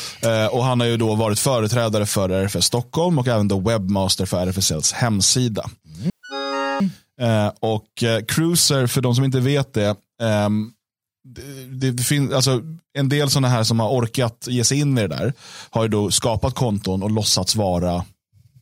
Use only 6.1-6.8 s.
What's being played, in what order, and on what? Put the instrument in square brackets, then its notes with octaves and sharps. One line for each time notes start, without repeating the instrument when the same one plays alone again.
[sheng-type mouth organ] F#6
C#4 G#4 D#6
A#5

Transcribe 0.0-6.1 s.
Eh, och han har ju då varit företrädare för RFS Stockholm och även då webbmaster för RFSLs hemsida.